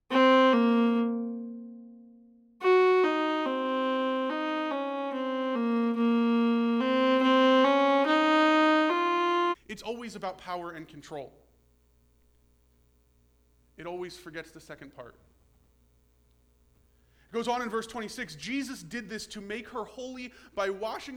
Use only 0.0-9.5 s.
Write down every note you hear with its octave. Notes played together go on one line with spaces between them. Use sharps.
C4
A#3
F#4
D#4
C4
D#4
C#4
C4
A#3
A#3
C4
C4
C#4
D#4
F4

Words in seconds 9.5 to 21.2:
It's always about power and control. It always forgets the second part. It goes on in verse 26 Jesus did this to make her holy by washing